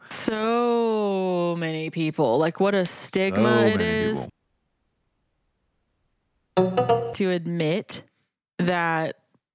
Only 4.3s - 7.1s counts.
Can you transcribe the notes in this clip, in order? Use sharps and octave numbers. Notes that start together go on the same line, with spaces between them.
F#3
B3
A#3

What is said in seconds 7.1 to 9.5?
to admit that